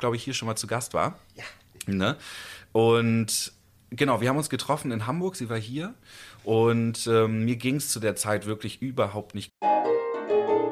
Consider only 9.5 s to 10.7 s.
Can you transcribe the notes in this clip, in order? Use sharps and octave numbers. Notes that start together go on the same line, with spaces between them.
F2 D#4 F#4 D5 F5 G#5
G4 A#4 C5
A3 D4 F#4
A2 G#4 D5 D#5
A#2 D4 G#4 A4